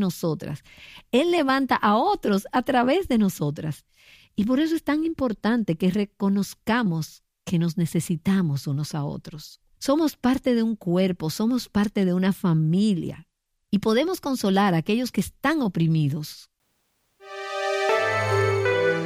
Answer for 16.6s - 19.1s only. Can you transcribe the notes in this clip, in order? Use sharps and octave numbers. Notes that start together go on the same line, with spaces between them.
G4 D5 D#5
G#2 A4 C5 E5 C#7
G4
E3 B4 D5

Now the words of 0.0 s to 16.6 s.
nosotras. Él levanta a otros a través de nosotras. Y por eso es tan importante que reconozcamos que nos necesitamos unos a otros. Somos parte de un cuerpo, somos parte de una familia y podemos consolar a aquellos que están oprimidos